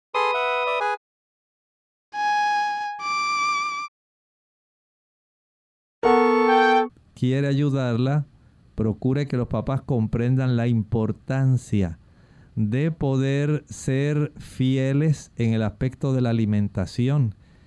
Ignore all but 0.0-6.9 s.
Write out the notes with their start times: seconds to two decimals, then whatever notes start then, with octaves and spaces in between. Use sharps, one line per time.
0.15 G#4 A4 B4 C6 D#6
0.34 E5 F#5
0.66 D5 E5
0.80 G#4 B4 G#5
2.16 G#5
3.02 D6
6.03 B3 A4 A#4 F#5 C#6
6.48 G5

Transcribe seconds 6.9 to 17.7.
quiere ayudarla, procure que los papás comprendan la importancia de poder ser fieles en el aspecto de la alimentación.